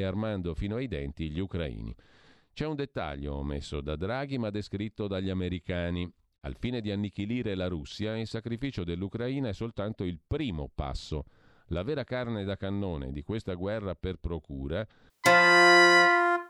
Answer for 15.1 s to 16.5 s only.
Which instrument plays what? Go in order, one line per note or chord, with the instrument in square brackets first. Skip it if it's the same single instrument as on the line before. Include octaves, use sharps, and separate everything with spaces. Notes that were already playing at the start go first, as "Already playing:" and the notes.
[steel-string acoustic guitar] F3 [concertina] F4 [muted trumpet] B5